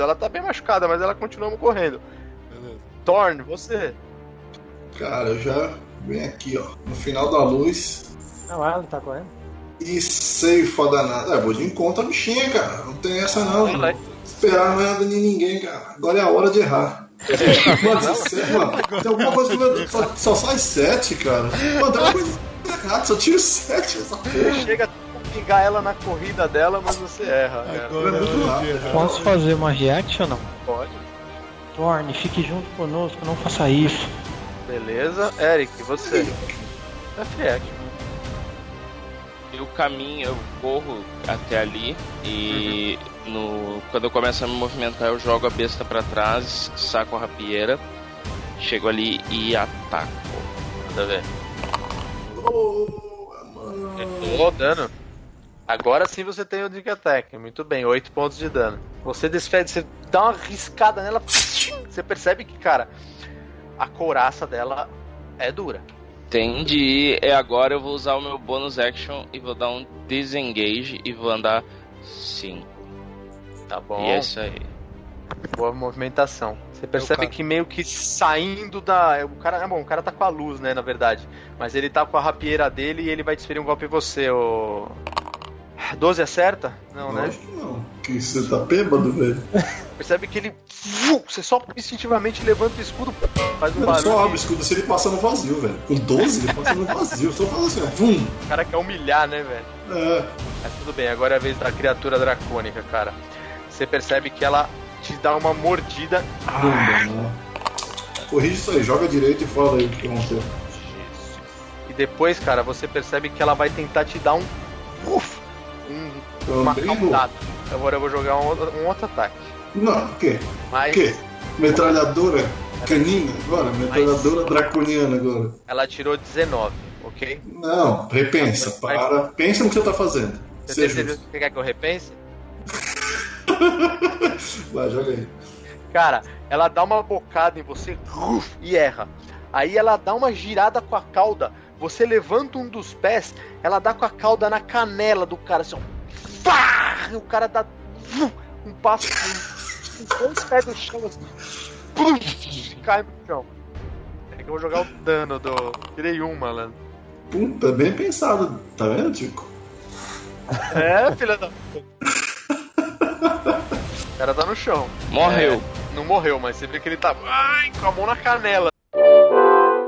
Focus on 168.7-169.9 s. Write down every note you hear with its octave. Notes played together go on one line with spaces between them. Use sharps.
D2 D5
B3 F4 G4 A4 B4 C5